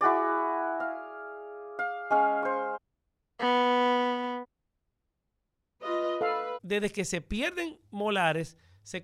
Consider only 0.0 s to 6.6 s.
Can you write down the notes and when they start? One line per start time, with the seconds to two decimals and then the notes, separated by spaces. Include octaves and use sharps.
0.01 E4 F#4 G#4 D5
0.80 F5
1.79 F5
2.11 G#3 C#4 F5
2.42 C5 C#6
3.40 B3
5.84 F4 B4 D#5
6.21 A4 B4 F5